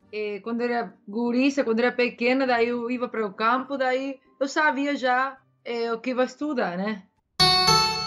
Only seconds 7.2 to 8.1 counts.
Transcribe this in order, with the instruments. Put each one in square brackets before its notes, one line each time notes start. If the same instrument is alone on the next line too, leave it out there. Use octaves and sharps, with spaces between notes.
[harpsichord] F#4
A4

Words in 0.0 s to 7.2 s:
E quando era gurisa, quando era pequena, daí eu ia para o campo, daí eu sabia já eh, o que ia estudar, né?